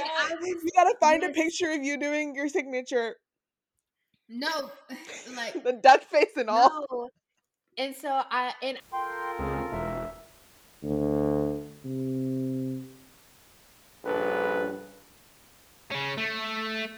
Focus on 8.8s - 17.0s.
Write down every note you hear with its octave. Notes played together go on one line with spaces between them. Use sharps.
F4 A4 A#4 G5 C6
C#2 C4 G#4
E1 E5
D2
C3
A#1 G2 C#3 A4 B4
C#3 C#4
A3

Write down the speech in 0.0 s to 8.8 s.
I was You gotta find a picture of you doing your signature, no like the duck face and all. No. And so I and